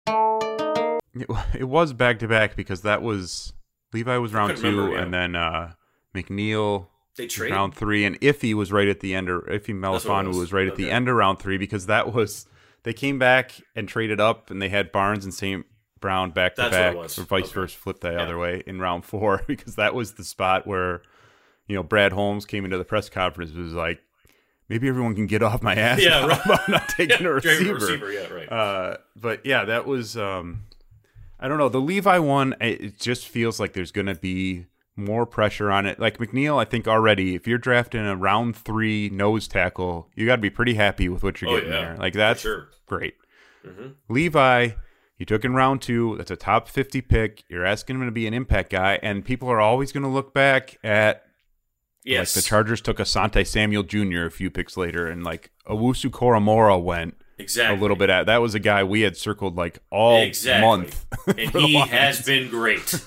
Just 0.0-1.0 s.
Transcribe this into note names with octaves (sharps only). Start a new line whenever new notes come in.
A3
D5
D#4
A#3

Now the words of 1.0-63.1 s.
It, it was back to back because that was Levi was round two, remember, yeah. and then uh, McNeill They trade. round three, and Iffy was right at the end, or Iffy what was. was. right at the end of round three because that was they came back and traded up, and they had Barnes and St. Brown back to That's what it back, or vice Okay. versa, flip the Yeah. other way in round four because that was the spot where you know Brad Holmes came into the press conference and was like. Maybe everyone can get off my ass Yeah, right. about not taking a receiver. receiver, yeah, right. Uh, but yeah, that was um, I don't know. The Levi one, it just feels like there's going to be more pressure on it. Like McNeill, I think already, if you're drafting a round three nose tackle, you got to be pretty happy with what you're Oh, getting yeah, there. Like that's sure. great. hmm Levi, you took in round two. That's a top 50 pick. You're asking him to be an impact guy, and people are always going to look back at Yes, like the Chargers took Asante Samuel Jr. a few picks later, and like Owusu-Koramoah went exactly a little bit at. That was a guy we had circled like all Exactly. month. and he has been great